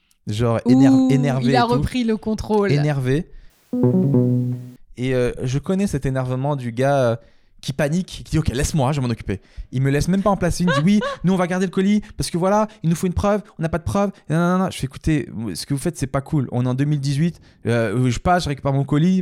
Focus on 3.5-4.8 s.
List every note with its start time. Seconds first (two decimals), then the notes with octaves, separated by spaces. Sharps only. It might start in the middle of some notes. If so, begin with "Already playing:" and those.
3.73 B3
3.83 B2
3.93 F#3
4.04 C#3
4.14 B2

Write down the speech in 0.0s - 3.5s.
Genre, éner- Ouh, énervé. Il a tout. repris le contrôle. énervé.